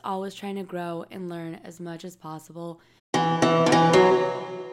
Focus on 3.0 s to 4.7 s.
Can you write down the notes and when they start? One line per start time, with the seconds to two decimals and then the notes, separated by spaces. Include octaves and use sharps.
3.14 E3
3.42 E3
3.66 D3
3.72 E3
3.93 F#3